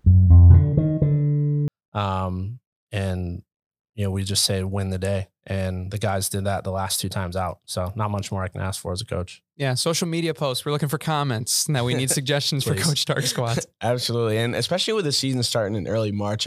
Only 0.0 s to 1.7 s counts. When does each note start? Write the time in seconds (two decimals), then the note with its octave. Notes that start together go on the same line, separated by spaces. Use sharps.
0.06 F#2
0.30 F2
0.50 B2
0.54 D3
0.77 D#3
1.02 D3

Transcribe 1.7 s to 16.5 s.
um, and you know we just say win the day, and the guys did that the last two times out. So not much more I can ask for as a coach. Yeah, social media posts. We're looking for comments. Now we need suggestions for Coach Stark Squad. Absolutely, and especially with the season starting in early March.